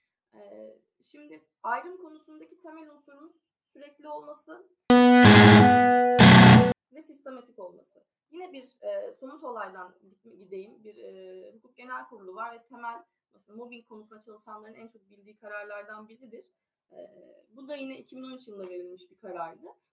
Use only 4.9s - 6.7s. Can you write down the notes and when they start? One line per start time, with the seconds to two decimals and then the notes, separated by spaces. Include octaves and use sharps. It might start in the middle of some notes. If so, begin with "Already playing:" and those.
Already playing: B3
5.25 A2 G#3
6.20 B2 F#3 A3